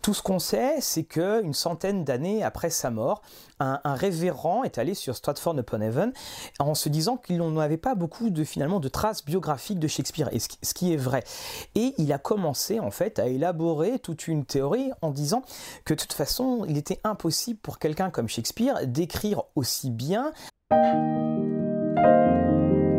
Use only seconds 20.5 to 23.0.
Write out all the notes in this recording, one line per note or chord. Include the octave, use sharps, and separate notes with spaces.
A#3 D#5 G5
D#3
A#3
G3
G3
D#3
F5
A#3 C5 D#5
F2
D#3
G3